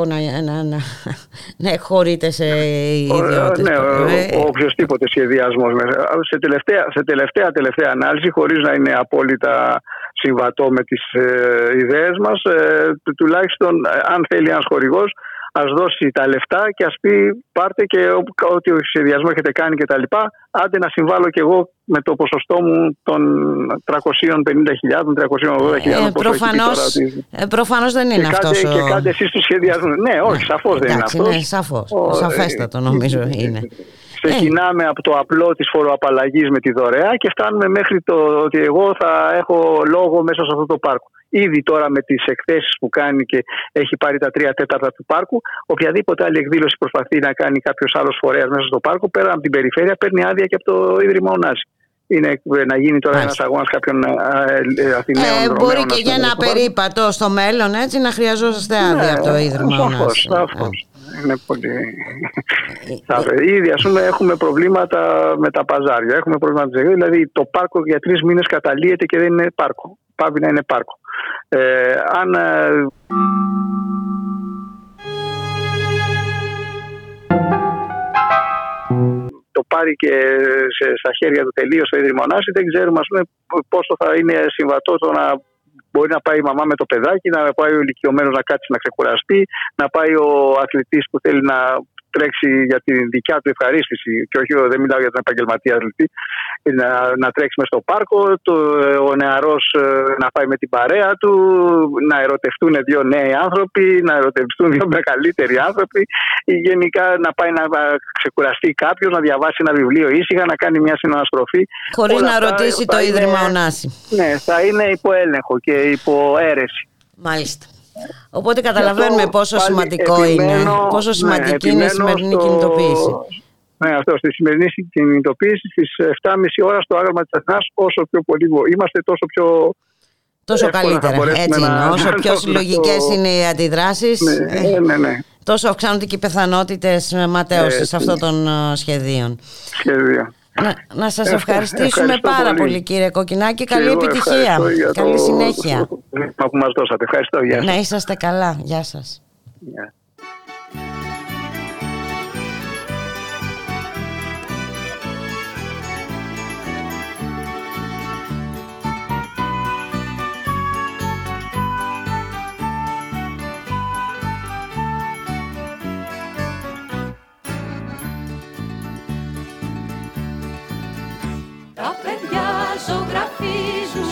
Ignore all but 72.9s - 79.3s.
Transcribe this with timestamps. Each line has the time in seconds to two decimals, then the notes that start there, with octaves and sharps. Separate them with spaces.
73.10 G3 A3 F4 D6 E6
75.03 G#2 D3 G#4 G#5
77.30 G2 E3 F3 F5 A5
77.52 G4 G#5
77.90 F#5
78.14 G5 G#5 C6 E6 F6
78.30 E5 G5 C#6 D#6
78.90 B2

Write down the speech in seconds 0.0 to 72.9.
να, να, να, να εκχωρείται σε ιδιώτες. Ναι, ο, Ε, ο οποιοδήποτε σχεδιασμός. Σε τελευταία, σε τελευταία, τελευταία ανάλυση, χωρίς να είναι απόλυτα συμβατό με τις ε, ιδέες μας, του- τουλάχιστον ε, αν θέλει ένας χορηγός, ας δώσει τα λεφτά και ας πει πάρτε και ό- ό,τι ο σχεδιασμός έχετε κάνει κτλ. Άντε να συμβάλλω κι εγώ με το ποσοστό μου των 350.000, 380.000. ε, προφανώς, ε, προφανώς δεν είναι και κάντε, αυτός ο... και κάντε εσείς τους σχεδιασμούς. Ναι, όχι, σαφώς δεν είναι Εντάξει, αυτός. ναι, σαφώς. Ο- Σαφέστατο νομίζω είναι. Ξεκινάμε από το απλό της φοροαπαλλαγής με τη δωρεά και φτάνουμε μέχρι το ότι εγώ θα έχω λόγο μέσα σε αυτό το πάρκο. Ήδη τώρα με τις εκθέσεις που κάνει και έχει πάρει τα τρία τέταρτα του πάρκου, οποιαδήποτε άλλη εκδήλωση προσπαθεί να κάνει κάποιος άλλος φορέας μέσα στο πάρκο, πέρα από την περιφέρεια, παίρνει άδεια και από το Ίδρυμα Ωνάση. είναι να γίνει τώρα ένας αγώνας κάποιων ε, ε, Αθηναίων. Ε, Ρωμαίων, μπορεί ας και πούμε, για ένα στο πάρκο. περίπατο στο μέλλον έτσι να χρειαζόσαστε άδεια από το Ίδρυμα Σαφώς, Ωνάς. σαφώς. Είναι πολύ. Σαφές. Ήδη ας πούμε έχουμε προβλήματα με τα παζάρια. Έχουμε προβλήματα με τις ζευγάρια. Δηλαδή το πάρκο για τρεις μήνες καταλύεται και δεν είναι πάρκο. Πάβει να είναι πάρκο. Ε, αν ε,